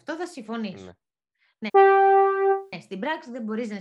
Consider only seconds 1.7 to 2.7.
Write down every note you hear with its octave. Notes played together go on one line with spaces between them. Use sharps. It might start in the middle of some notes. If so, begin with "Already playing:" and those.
G4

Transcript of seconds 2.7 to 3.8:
ναι. στην πράξη δεν μπορείς να